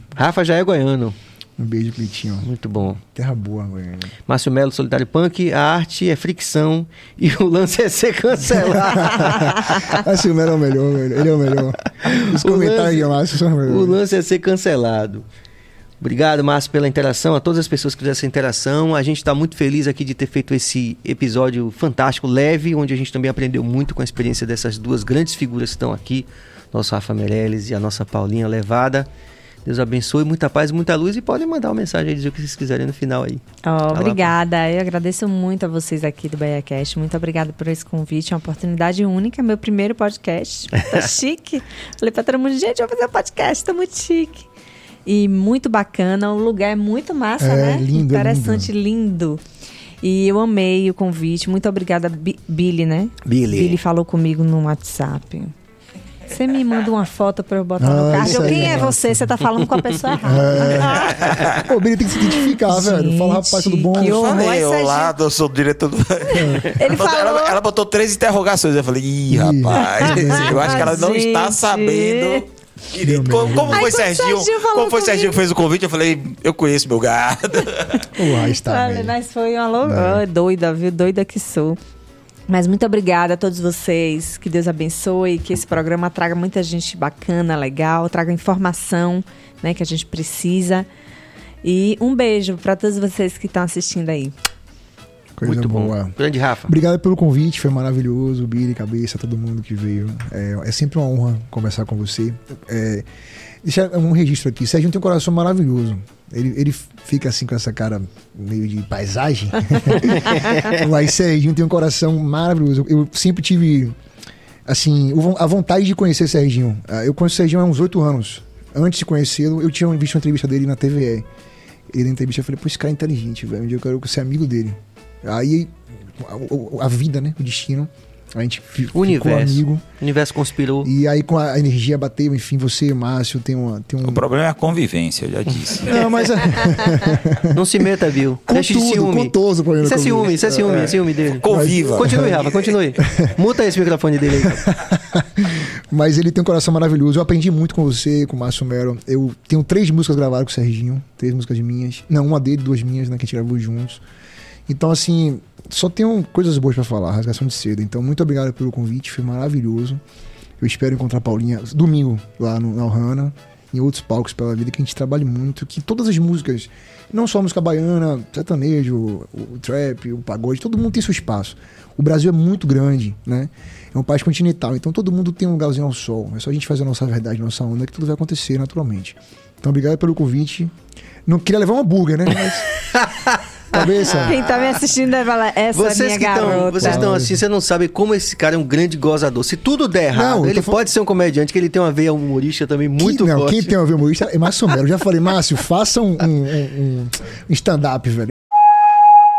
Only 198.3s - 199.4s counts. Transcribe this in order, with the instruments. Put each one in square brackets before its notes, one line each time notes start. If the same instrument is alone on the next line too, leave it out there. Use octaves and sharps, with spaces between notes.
[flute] G#5